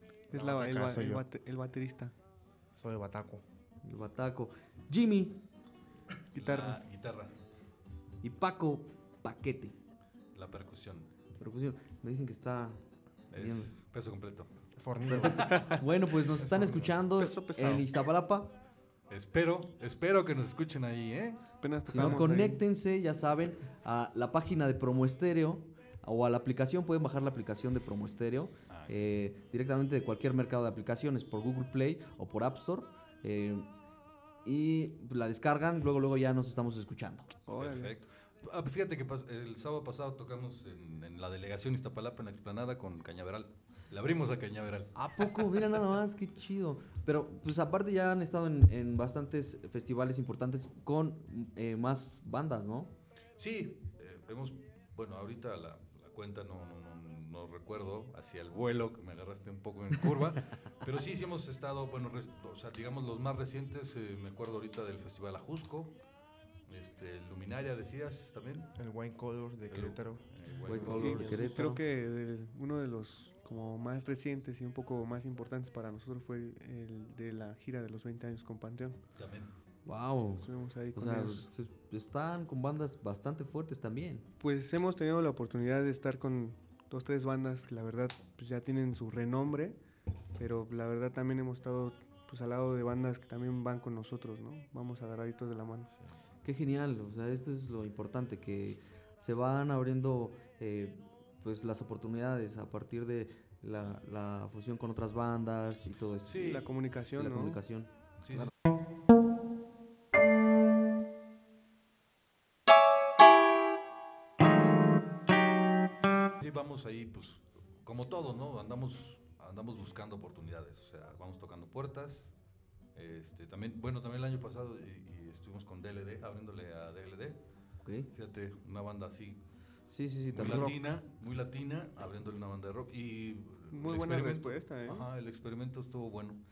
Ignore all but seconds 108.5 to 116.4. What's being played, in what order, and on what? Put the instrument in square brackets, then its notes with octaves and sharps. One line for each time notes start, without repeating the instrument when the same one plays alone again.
[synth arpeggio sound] E3
A#3
[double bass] A3 [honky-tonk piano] D5 C7
[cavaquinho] C#5 E5 G#5 D6
E4 G4 G#5 C#6
[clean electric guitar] D#3 F3 F#3 G#3 A3 D#4
F#3 D#4 G4
G3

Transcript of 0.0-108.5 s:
Es la- el, acá ba- soy el yo. bate- el baterista. Soy Bataco. El bataco. Jimmy Guitarra. La guitarra. y Paco Paquete. La percusión. Percusión. Me dicen que está Es bien. peso completo. Fornido. Bueno, pues nos están escuchando Peso en Iztapalapa. Espero, espero que nos escuchen ahí, ¿eh? Apenas Si ahí. conéctense, ya saben, a la página de Promo Estéreo o a la aplicación. Pueden bajar la aplicación de Promo Estéreo Ah. eh, directamente de cualquier mercado de aplicaciones, por Google Play o por App Store. eh, y la descargan, luego, luego ya nos estamos escuchando. Perfecto. Ah, pues fíjate que el sábado pasado tocamos en, en la delegación Iztapalapa, en la explanada, con Cañaveral. Le abrimos a Cañaveral. ¿A poco? Mira nada más, qué chido. Pero pues aparte ya han estado en, en bastantes festivales importantes con eh, más bandas, ¿no? Sí, eh, hemos, bueno, ahorita la, la cuenta no, no, no, no recuerdo, hacia el vuelo, que me agarraste un poco en curva, pero sí, sí hemos estado, bueno, res- o sea, digamos los más recientes, eh, me acuerdo ahorita del Festival Ajusco, este, Luminaria, decías también. El Wine Color de El- Querétaro. White bueno, Collar, Sí, Querétaro. Creo que de- uno de los como más recientes y un poco más importantes para nosotros fue el de la gira de los 20 años con Panteón. También. Wow. Estuvimos ahí O con sea, están con bandas bastante fuertes también. Pues hemos tenido la oportunidad de estar con dos, tres bandas que la verdad pues ya tienen su renombre, pero la verdad también hemos estado pues al lado de bandas que también van con nosotros, ¿no? Vamos agarraditos de la mano. Qué genial, o sea, esto es lo importante, que se van abriendo eh, pues las oportunidades a partir de la, la fusión con otras bandas y todo esto. Sí. La comunicación, la ¿no? comunicación. Sí, Claro.